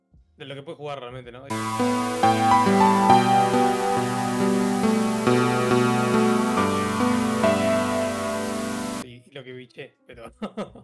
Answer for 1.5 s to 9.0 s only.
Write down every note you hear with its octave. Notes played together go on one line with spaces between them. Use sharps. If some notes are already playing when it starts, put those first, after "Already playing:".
Already playing: A2 B5
B3
A2 G5
B5
G3
A5
B2 G5
B3
B2
G3
A3
B2
B2
A3
G2 D6
B3
G2 E5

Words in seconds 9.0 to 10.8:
Y, lo que biché, pero.